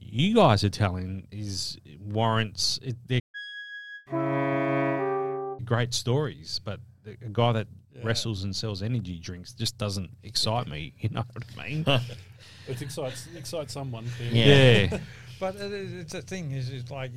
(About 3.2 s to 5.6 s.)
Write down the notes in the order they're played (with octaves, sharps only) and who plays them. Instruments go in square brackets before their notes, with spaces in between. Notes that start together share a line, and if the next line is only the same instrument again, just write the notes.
[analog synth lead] G#6
[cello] C#3 [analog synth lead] E4
[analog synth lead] G4